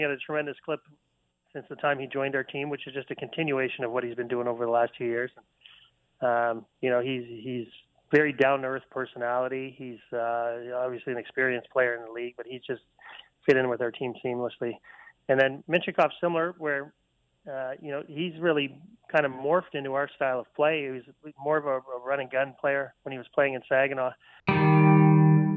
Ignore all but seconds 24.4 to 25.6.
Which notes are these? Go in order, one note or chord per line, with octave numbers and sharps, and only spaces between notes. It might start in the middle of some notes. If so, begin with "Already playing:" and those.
D#3 G3